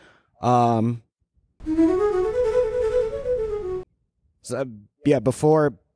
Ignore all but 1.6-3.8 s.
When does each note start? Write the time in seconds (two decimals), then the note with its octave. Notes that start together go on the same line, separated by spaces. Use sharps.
1.66 D#4
1.76 E4
1.88 F#4
1.98 G#4
2.12 F#4
2.24 A4
2.33 B4
2.43 A4
2.52 B4
2.62 A4
2.72 B4
2.81 A4
2.91 B4
3.00 A4
3.12 C#5
3.24 B4
3.37 A4
3.49 G#4
3.62 F#4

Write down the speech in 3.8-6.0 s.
So, yeah, before